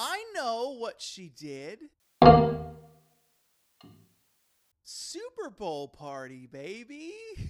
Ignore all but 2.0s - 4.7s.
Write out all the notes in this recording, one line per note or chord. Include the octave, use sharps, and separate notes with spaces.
D#2 A#3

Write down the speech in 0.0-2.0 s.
I know what she did.